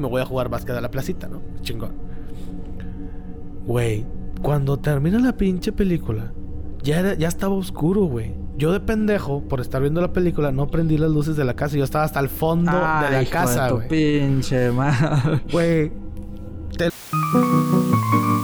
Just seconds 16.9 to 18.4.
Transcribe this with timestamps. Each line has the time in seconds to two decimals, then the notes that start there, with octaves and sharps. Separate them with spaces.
17.13 D#3 D#6
17.23 D6
17.33 F#3 B3
17.43 C#6
17.53 D#3
17.73 F#3 B3
17.92 A2 C#6
18.03 C6
18.12 F#3 A#3 D4 C#6
18.23 D6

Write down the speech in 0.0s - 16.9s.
y me voy a jugar básquet a la placita, ¿no? Chingón. Güey, cuando termina la pinche película, ya, ya estaba oscuro, güey. Yo de pendejo, por estar viendo la película, no prendí las luces de la casa. Yo estaba hasta el fondo de la casa, güey. pinche madre. Güey, te